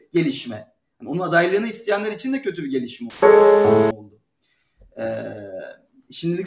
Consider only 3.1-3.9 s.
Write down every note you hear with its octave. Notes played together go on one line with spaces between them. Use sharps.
G#3 A4 C#5
A2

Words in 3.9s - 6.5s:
oldu. Ee, şimdilik